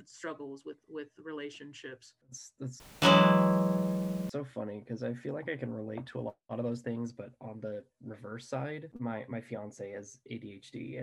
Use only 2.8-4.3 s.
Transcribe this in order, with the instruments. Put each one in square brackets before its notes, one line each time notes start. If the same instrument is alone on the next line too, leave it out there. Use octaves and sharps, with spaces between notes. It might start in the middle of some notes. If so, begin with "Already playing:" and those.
[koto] E3 F#3 G#3 E4